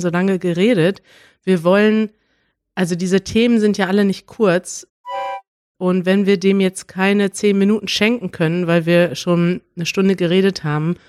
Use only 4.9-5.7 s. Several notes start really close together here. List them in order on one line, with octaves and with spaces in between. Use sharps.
B5 C#5 G5 C5